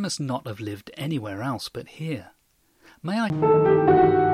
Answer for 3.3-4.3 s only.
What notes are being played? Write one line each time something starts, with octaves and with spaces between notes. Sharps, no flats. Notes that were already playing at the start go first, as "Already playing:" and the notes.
Already playing: D#3
A4
D#3
G4
D#3 F#4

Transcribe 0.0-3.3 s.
must not have lived anywhere else but here. May I